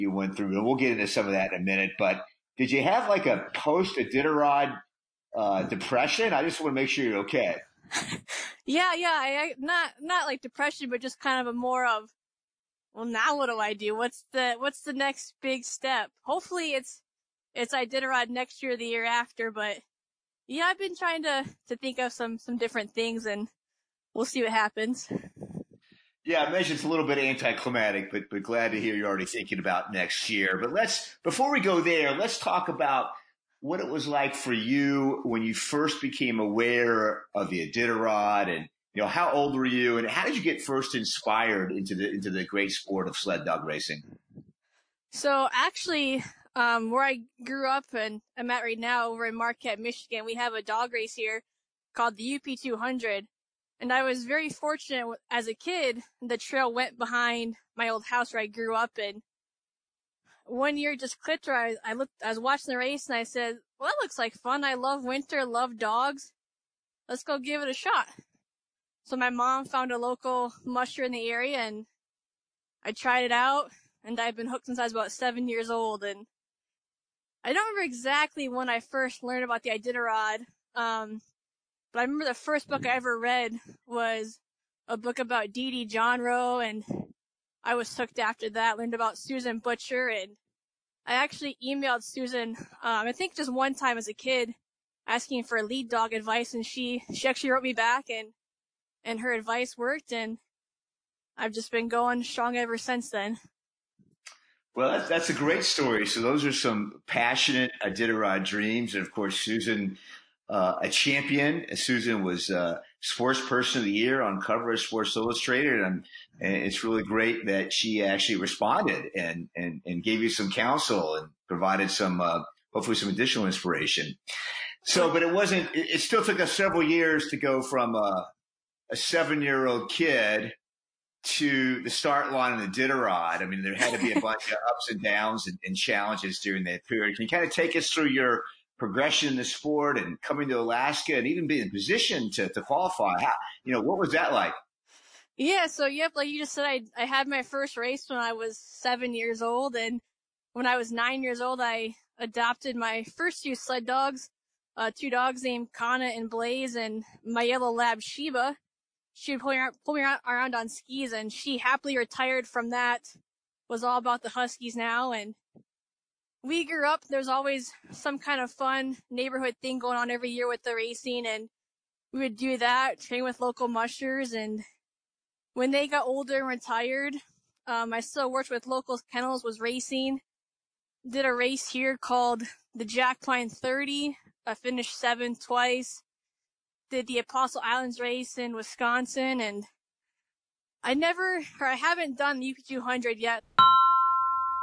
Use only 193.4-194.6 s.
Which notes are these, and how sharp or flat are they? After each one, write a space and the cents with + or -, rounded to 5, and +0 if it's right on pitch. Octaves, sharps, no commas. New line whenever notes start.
C6 +0 E6 +45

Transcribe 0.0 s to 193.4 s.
you went through. And we'll get into some of that in a minute. But did you have like a post Iditarod uh, depression? I just want to make sure you're okay. yeah, yeah. I, not not like depression, but just kind of a more of, well, now what do I do? What's the what's the next big step? Hopefully, it's it's Iditarod next year, the year after. But yeah, I've been trying to to think of some some different things and we'll see what happens. Yeah, I mentioned it's a little bit anticlimactic, but but glad to hear you're already thinking about next year. But let's before we go there, let's talk about what it was like for you when you first became aware of the Iditarod and you know how old were you and how did you get first inspired into the into the great sport of sled dog racing? So actually, um, where I grew up and I'm at right now over in Marquette, Michigan, we have a dog race here called the UP 200 and I was very fortunate as a kid. The trail went behind my old house where I grew up and one year just clicked where I, I looked, I was watching the race and I said, well, that looks like fun. I love winter, love dogs. Let's go give it a shot. So my mom found a local musher in the area and I tried it out and I've been hooked since I was about seven years old and I don't remember exactly when I first learned about the Iditarod. Um, but I remember the first book I ever read was a book about Dee Dee Jonrowe and I was hooked after that, learned about Susan Butcher and I actually emailed Susan, um, I think just one time as a kid asking for lead dog advice and she, she actually wrote me back and, and her advice worked and I've just been going strong ever since then. Well, that's, that's a great story. So those are some passionate Iditarod dreams. And of course, Susan uh, a champion. Susan was uh, Sports Person of the Year on cover of Sports Illustrated, and, and, it's really great that she actually responded and and, and gave you some counsel and provided some uh, hopefully some additional inspiration. So, but it wasn't. It, it still took us several years to go from a, a seven year old kid to the start line of the Iditarod. I mean, there had to be a bunch of ups and downs and, and challenges during that period. Can you kind of take us through your progression in the sport and coming to Alaska and even being in position to, to qualify. How, you know, what was that like? Yeah. So, yep, like you just said, I, I had my first race when I was seven years old. And when I was nine years old, I adopted my first few sled dogs, uh, two dogs named Kana and Blaze and my yellow lab Sheba. She would pull me, around, pull me around on skis and she happily retired from that, was all about the Huskies now. And we grew up, there's always some kind of fun neighborhood thing going on every year with the racing and we would do that, train with local mushers and when they got older and retired, um, I still worked with local kennels, was racing, did a race here called the Jack Pine 30. I finished seventh twice, did the Apostle Islands race in Wisconsin and I never, or I haven't done the UP 200 yet.